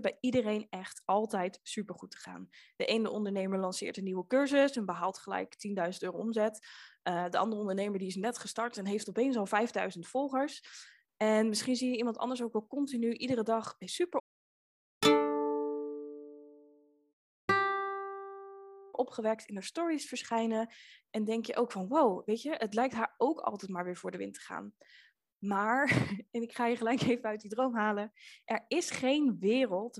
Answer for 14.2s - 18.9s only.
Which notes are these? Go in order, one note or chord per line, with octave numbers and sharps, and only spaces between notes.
D4 A4
G4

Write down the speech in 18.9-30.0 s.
opgewekt in haar stories verschijnen. En denk je ook van wow, weet je, het lijkt haar ook altijd maar weer voor de wind te gaan. Maar, en ik ga je gelijk even uit die droom halen, er is geen wereld